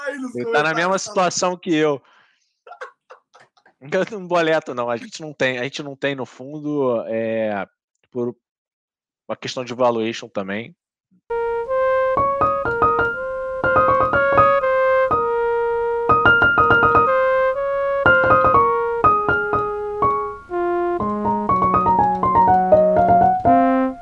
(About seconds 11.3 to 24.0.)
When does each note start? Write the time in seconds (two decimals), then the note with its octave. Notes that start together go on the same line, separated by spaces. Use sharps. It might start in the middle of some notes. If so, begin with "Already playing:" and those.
Already playing: A#4
11.68 C5
12.17 C#5 C#6
12.41 D#6
12.65 A#4 F6
12.82 D#6
12.99 F6
13.15 C5
13.63 C5 F6
13.76 D#6
13.88 C#6
14.00 D#6
14.13 C#5 F6
14.32 C#6
14.38 D#6
14.61 C5
15.11 A#4 D#6
16.09 D#6
16.26 F6
16.42 F6
16.58 A#4 D#6
16.70 F6
16.83 D#6
16.95 D#6
17.07 C5
17.56 C#5
18.05 C5 F6
18.24 F6
18.30 D#6
18.44 D#6
18.54 A#4 C#6
19.03 G#4 D#6
19.29 F6
19.53 D#6
20.02 C#6
20.51 F4
20.99 G#3 C6
21.25 A#5
21.49 F#3 C#6
21.62 C#6
21.74 D#6
21.86 A#5
21.98 F#3 G#5
22.23 C6
22.35 A#5
22.48 F#5
22.72 D#5
22.96 F5
23.08 F5
23.21 F#5
23.45 C4 F5